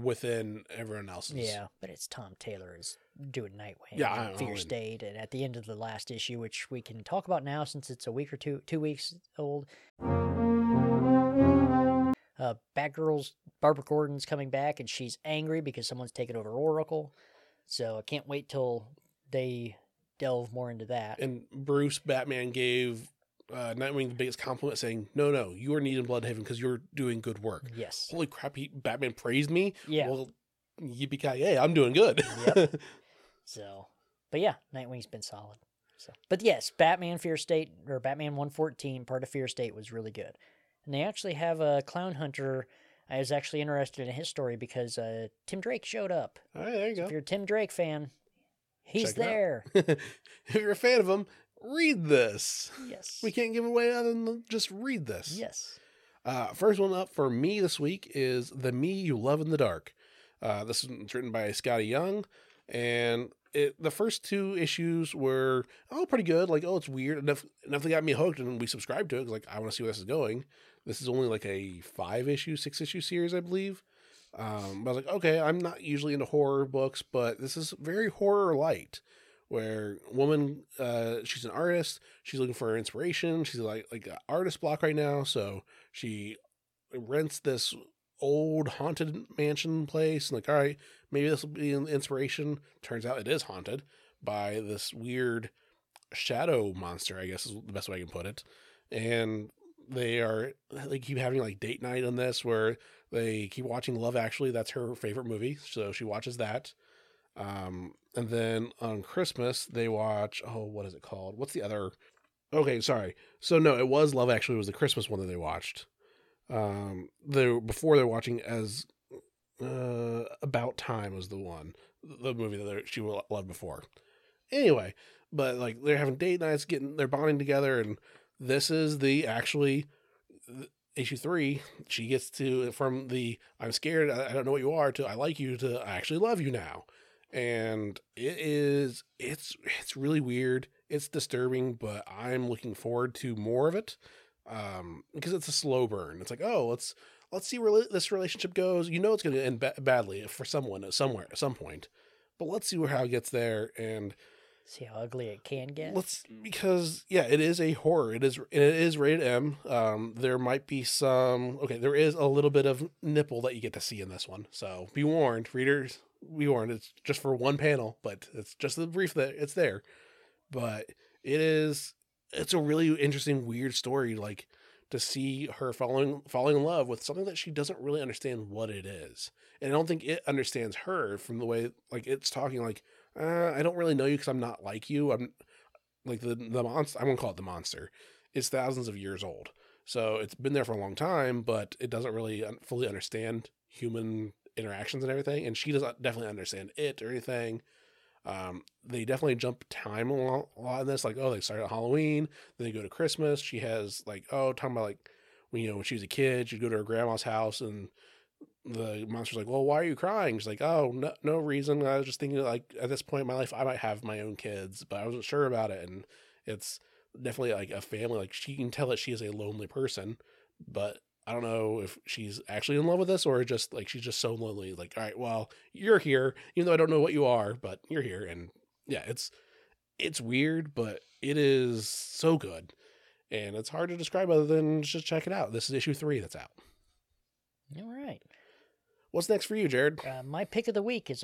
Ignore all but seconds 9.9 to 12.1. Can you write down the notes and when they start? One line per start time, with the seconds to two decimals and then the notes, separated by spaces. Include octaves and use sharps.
10.01 F2 C#3 A#3
10.35 A#3
10.69 F2 C3
11.03 C4
11.36 F2 C3 C#4
11.70 C4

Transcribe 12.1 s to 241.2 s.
Uh, Batgirl's Barbara Gordon's coming back, and she's angry because someone's taken over Oracle. So I can't wait till they delve more into that. And Bruce Batman gave uh, Nightwing the biggest compliment, saying, "No, no, you are needed in Blüdhaven because you're doing good work." yes. Holy crap! He, Batman praised me. Yeah. Well, yippee ki yay! I'm doing good. Yep. So, but yeah, Nightwing's been solid. So, but yes, Batman Fear State or Batman 114, part of Fear State was really good. And they actually have a Clown Hunter. I was actually interested in his story because uh, Tim Drake showed up. All right, there you So if you're a Tim Drake fan, he's Check there. if you're a fan of him, read this. yes. We can't give away other than just read this. Yes. Uh, first one up for me this week is The Me You Love in the Dark. Uh, this is written by Skottie Young, and it, the first two issues were oh pretty good. Like oh it's weird enough enough they got me hooked, and we subscribed to it. like I want to see where this is going. This is only like a five issue, six issue series, I believe. Um, but I was like, okay, I'm not usually into horror books, but this is very horror light. Where woman, uh, she's an artist. She's looking for inspiration. She's like like an artist block right now, so she rents this old haunted mansion place. And like, all right, maybe this will be an inspiration. Turns out it is haunted by this weird shadow monster. I guess is the best way I can put it. And they are they keep having like date night on this where they keep watching Love Actually. That's her favorite movie, so she watches that. Um, and then on Christmas they watch. Oh, what is it called? What's the other? Okay, sorry. So no, it was Love Actually was the Christmas one that they watched. Um, the before they're watching as uh About Time was the one, the movie that she loved before. Anyway, but like they're having date nights, getting they're bonding together, and this is the actually issue three. She gets to from the I'm scared, I don't know what you are, to I like you, to I actually love you now, and it is it's it's really weird. It's disturbing, but I'm looking forward to more of it um because it's a slow burn. It's like oh let's let's see where this relationship goes. You know it's going to end ba- badly for someone somewhere at some point but let's see where how it gets there and See how ugly it can get. let's because yeah it is a horror. It is it is rated m. Um there might be some okay there is a little bit of nipple that you get to see in this one. So be warned readers be warned. It's just for one panel but it's just the brief that it's there. But it is it's a really interesting weird story like to see her falling falling in love with something that she doesn't really understand what it is. And i don't think it understands her from the way like it's talking like uh, i don't really know you because i'm not like you. I'm like the the monster i'm gonna call it the monster. It's thousands of years old. So it's been there for a long time but it doesn't really fully understand human interactions and everything and she doesn't definitely understand it or anything um, they definitely jump time a lot, a lot in this. Like, oh, they start at Halloween, then they go to Christmas. She has like, oh, talking about like when you know when she was a kid, she'd go to her grandma's house, and the monster's like, well, why are you crying? She's like, oh, no, no reason. I was just thinking like at this point in my life, I might have my own kids, but I wasn't sure about it, and it's definitely like a family. Like she can tell that she is a lonely person, but I don't know if she's actually in love with us or just like she's just so lonely. Like, all right, well, you're here, even though I don't know what you are, but you're here, and yeah, it's it's weird, but it is so good, and it's hard to describe other than just check it out. This is issue three that's out. All right. What's next for you, Jared? Uh, my pick of the week is